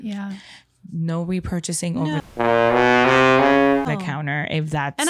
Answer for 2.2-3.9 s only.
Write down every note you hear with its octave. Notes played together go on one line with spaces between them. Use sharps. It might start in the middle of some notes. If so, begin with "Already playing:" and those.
A#2
B2
C3
C#3